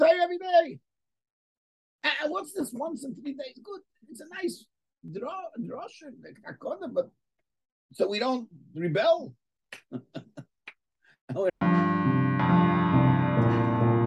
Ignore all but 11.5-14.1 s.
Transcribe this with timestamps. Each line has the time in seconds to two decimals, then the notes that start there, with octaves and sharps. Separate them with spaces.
11.61 G2 F3
12.05 C3
12.40 F2
12.49 G2 F3
12.93 C2
13.37 A#2
13.81 A#2